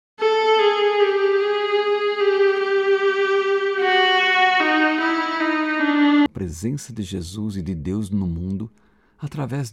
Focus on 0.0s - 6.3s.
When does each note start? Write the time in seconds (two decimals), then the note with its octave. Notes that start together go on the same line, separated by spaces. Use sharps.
0.20 A4
0.59 G#4
0.99 G4
1.40 G#4
2.20 G4
2.60 G4
3.80 F#4
4.60 D#4
5.00 E4
5.40 D#4
5.80 D4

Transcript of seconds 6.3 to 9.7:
presença de Jesus e de Deus no mundo através